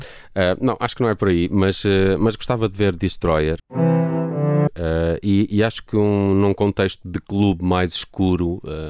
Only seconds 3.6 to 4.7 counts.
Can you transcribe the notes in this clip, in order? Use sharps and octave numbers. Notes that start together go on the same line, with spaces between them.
C3 E3
D3 F3